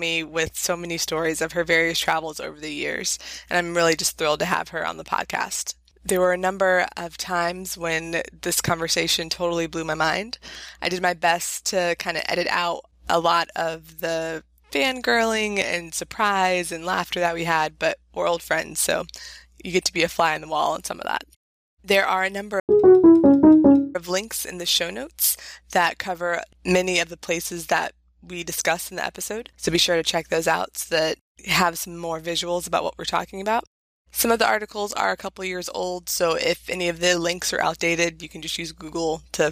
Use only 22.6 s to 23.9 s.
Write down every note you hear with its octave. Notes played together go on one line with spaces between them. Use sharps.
G#4
F#4
E4
C#4
D#4
C#4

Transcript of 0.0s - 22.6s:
me with so many stories of her various travels over the years, and I'm really just thrilled to have her on the podcast. There were a number of times when this conversation totally blew my mind. I did my best to kind of edit out a lot of the fangirling and surprise and laughter that we had, but we're old friends, so you get to be a fly on the wall on some of that. There are a number